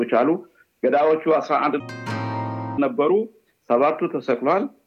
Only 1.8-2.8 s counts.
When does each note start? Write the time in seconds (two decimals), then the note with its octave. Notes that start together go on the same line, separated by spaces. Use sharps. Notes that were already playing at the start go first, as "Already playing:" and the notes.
Already playing: A#2 F#3 C4 D#5
1.89 C5
2.06 A2 F3 C4 D#4 A#4